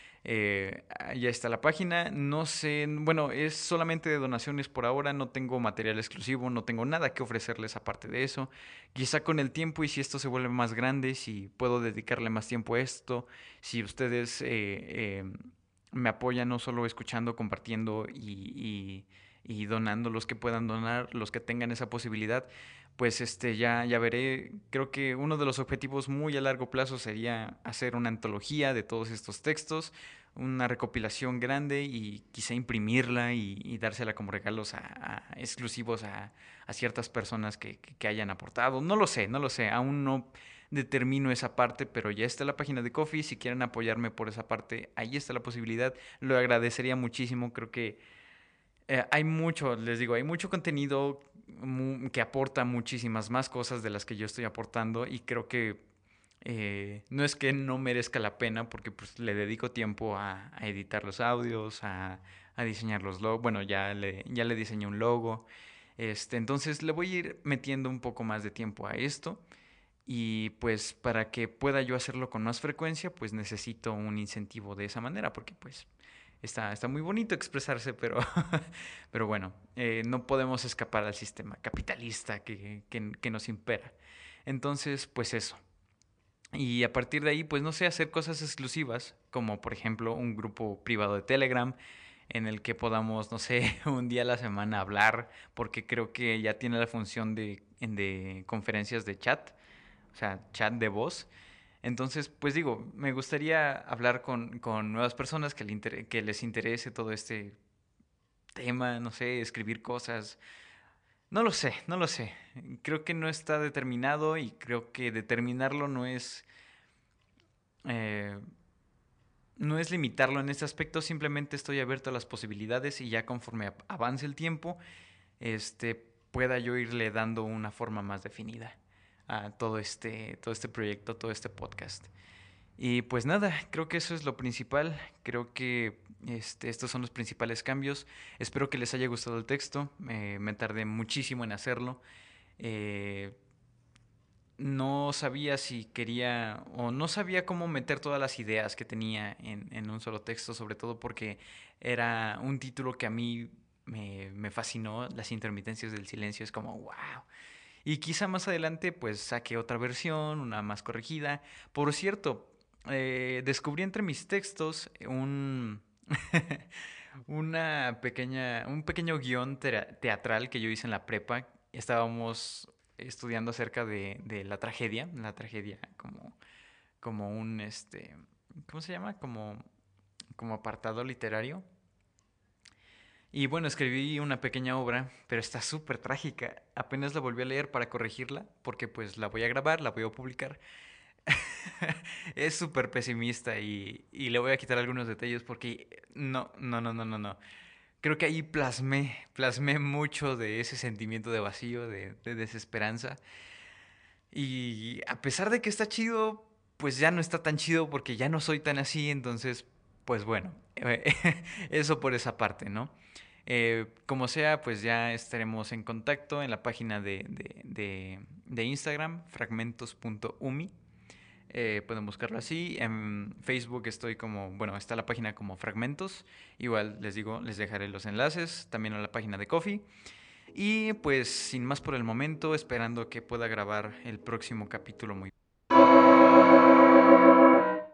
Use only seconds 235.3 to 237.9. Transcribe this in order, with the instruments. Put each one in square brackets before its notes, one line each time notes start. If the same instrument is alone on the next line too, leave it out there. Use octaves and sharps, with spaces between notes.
[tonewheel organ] C4 E4 C#5 [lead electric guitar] D#4 B4